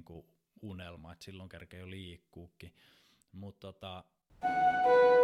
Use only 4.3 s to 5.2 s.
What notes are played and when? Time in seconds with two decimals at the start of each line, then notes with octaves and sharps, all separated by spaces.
4.43 F#5
4.85 B4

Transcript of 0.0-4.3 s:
kuin unelma, että silloin kerkee jo liikkuukin. Mutta tota,